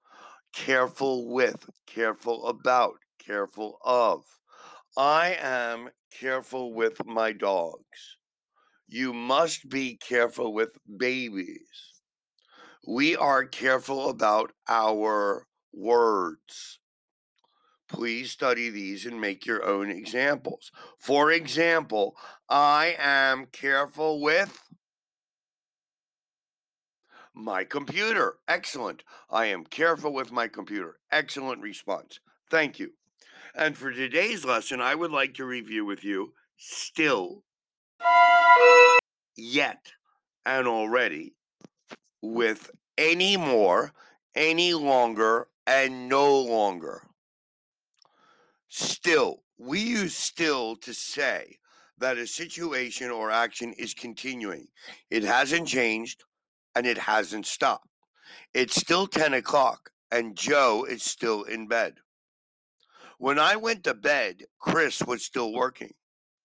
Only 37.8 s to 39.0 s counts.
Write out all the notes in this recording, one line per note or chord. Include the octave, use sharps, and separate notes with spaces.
F5 B5
B4 E6